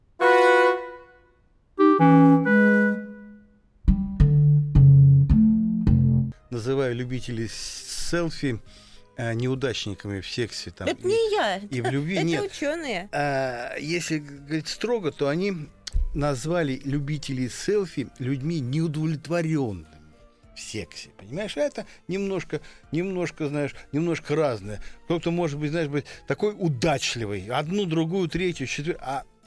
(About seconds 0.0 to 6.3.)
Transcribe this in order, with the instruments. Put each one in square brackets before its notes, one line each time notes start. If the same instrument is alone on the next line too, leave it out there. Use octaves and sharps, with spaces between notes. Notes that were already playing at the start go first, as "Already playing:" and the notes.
[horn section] F4 F#4 [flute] B4
[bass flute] D#4 [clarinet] G4
[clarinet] E3 [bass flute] C#4
[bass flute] G#3 [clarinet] B4
[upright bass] G3
D3
F2 C#3
F3 A3
F1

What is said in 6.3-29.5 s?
называя любителей селфи Э, неудачниками в сексе. Там, это и, не я. И в любви это нет. ученые. А, если говорить строго, то они назвали любителей селфи людьми неудовлетворенными в сексе. Понимаешь, а это немножко, немножко, знаешь, немножко разное. Кто-то может быть, знаешь, быть такой удачливый, одну, другую, третью, четвертую, а